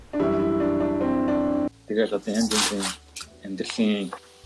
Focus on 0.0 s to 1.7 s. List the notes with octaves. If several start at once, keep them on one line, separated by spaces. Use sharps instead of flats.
D4
F#2 E3 G3 E4
E4
D4
D4
C4
D4